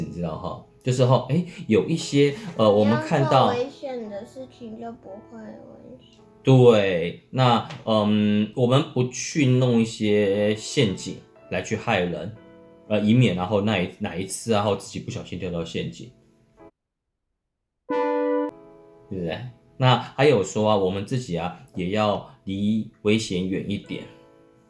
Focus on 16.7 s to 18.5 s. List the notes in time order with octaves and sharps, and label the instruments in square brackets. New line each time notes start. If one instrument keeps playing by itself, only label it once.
[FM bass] D4 [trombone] B4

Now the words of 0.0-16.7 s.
你知道哈？就是哈，哎，有一些呃，我们看到危险的事情就不会危险。对，那嗯，我们不去弄一些陷阱来去害人，呃，以免然后那一哪一次然后自己不小心掉到陷阱，